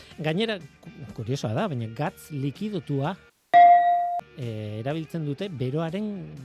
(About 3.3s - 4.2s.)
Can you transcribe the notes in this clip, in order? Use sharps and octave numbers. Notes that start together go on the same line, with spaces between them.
F5